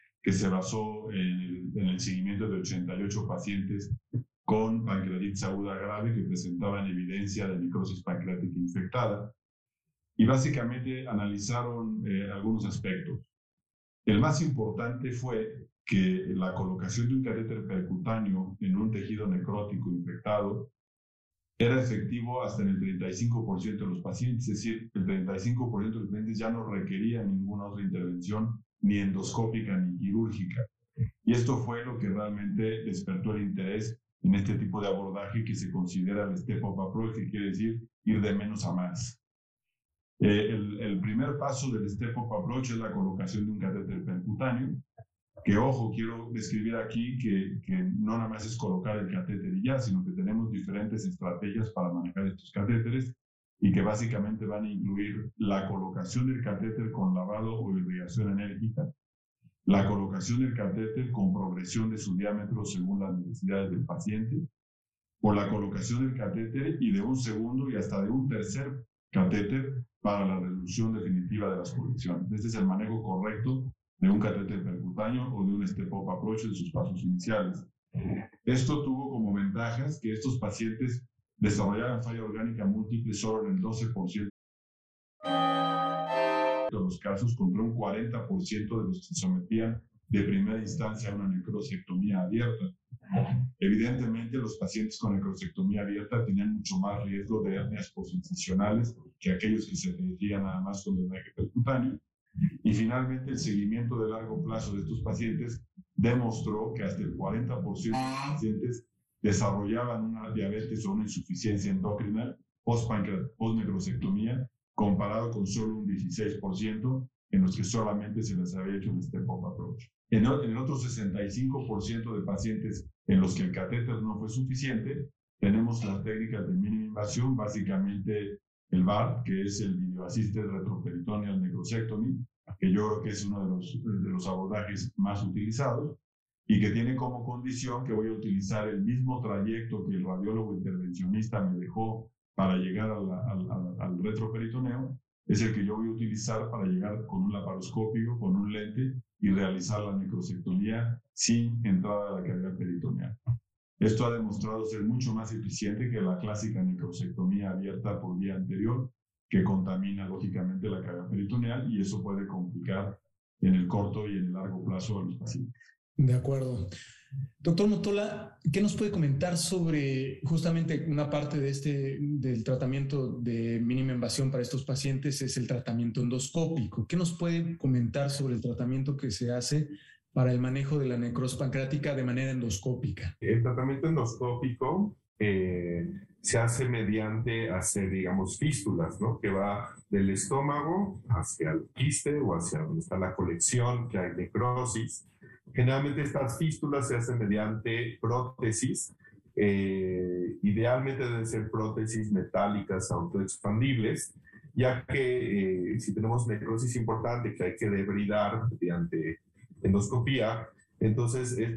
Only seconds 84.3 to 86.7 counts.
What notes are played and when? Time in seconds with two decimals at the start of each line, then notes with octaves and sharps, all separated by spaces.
85.23 E3 C#4 D#5 G5
86.08 D#4 G4 C5 E5 A5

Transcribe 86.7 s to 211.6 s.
de los casos contra un 40% de los que se sometían de primera instancia a una necrosectomía abierta. Evidentemente, los pacientes con necrosectomía abierta tenían mucho más riesgo de hernias postincisionales que aquellos que se dirigían nada más con drenaje percutáneo. Y finalmente, el seguimiento de largo plazo de estos pacientes demostró que hasta el 40% de los pacientes desarrollaban una diabetes o una insuficiencia endocrina post-necrosectomía, comparado con solo un 16% en los que solamente se les había hecho el step-up approach. En el otro 65% de pacientes en los que el catéter no fue suficiente, tenemos las técnicas de mínima invasión, básicamente el VAR, que es el Video Retroperitoneal Necrosectomy, que yo creo que es uno de los, de los abordajes más utilizados y que tiene como condición que voy a utilizar el mismo trayecto que el radiólogo intervencionista me dejó para llegar al, retroperitoneo, es el que yo voy a utilizar para llegar con un laparoscópico, con un lente y realizar la necrosectomía sin entrada a la cavidad peritoneal. Esto ha demostrado ser mucho más eficiente que la clásica necrosectomía abierta por vía anterior, que contamina lógicamente la carga peritoneal y eso puede complicar en el corto y en el largo plazo a los pacientes. De acuerdo. Doctor Motola, ¿qué nos puede comentar sobre justamente una parte de este, del tratamiento de mínima invasión para estos pacientes es el tratamiento endoscópico? ¿Qué nos puede comentar sobre el tratamiento que se hace para el manejo de la necrosis pancreática de manera endoscópica? El tratamiento endoscópico eh, se hace mediante hacer, digamos, fístulas, ¿no? Que va del estómago hacia el quiste o hacia donde está la colección, que hay necrosis. Generalmente estas fístulas se hacen mediante prótesis Eh, idealmente deben ser prótesis metálicas autoexpandibles, ya que eh, si tenemos necrosis importante que hay que debridar mediante endoscopía, entonces